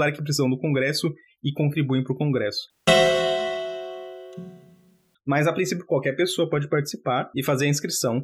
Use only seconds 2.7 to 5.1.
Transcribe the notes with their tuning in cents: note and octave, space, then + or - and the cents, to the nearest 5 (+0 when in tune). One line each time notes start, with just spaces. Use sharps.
F#4 +0 C5 +0 E5 +0